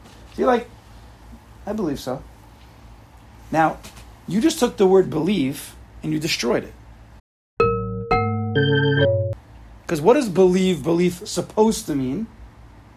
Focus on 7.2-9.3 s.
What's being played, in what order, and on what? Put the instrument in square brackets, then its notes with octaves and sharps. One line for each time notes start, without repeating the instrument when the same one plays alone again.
[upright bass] A1 F#3 [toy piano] A#4
[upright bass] G#2 A3 [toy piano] A#4 F#5
[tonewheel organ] C#3 A4 G6
[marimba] G2 A#2 C#5